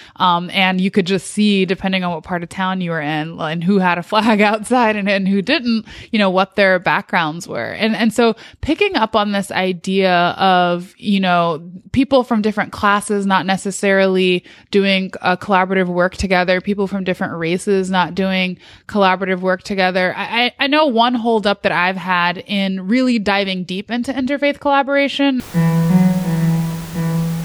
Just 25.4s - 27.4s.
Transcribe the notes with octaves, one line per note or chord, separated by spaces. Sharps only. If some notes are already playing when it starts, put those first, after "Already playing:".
E3
F#3
E3
E3